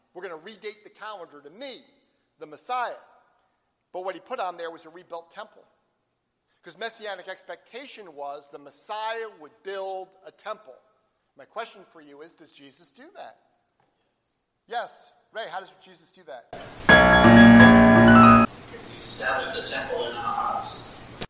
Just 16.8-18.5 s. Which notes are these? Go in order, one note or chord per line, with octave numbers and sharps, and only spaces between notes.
B1 G#6
G#6
A#2
G#6
A#1 G#6
A#2
F#6
E6
D#6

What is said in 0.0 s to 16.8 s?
We're going to redate the calendar to me, the Messiah. But what he put on there was a rebuilt temple. Because messianic expectation was the Messiah would build a temple. My question for you is Does Jesus do that? Yes. Ray, how does Jesus do that?